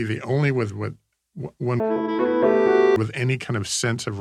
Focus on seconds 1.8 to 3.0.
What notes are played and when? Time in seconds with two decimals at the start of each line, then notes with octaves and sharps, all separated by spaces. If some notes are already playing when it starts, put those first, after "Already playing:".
Already playing: A3
1.89 E4
1.96 A3
2.07 E4
2.19 B3 F#4
2.25 E4
2.43 A3 G4
2.66 F#4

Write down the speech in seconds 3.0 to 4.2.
with any kind of sense of